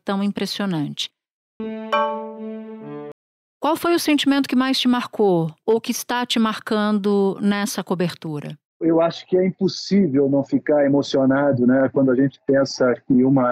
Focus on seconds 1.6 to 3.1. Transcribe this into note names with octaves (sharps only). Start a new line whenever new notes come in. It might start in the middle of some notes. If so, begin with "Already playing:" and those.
Already playing: A3
D5 A5 C#6 E6
A3
D3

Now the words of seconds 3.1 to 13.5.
Qual foi o sentimento que mais te marcou ou que está te marcando nessa cobertura? Eu acho que é impossível não ficar emocionado, né, quando a gente pensa que uma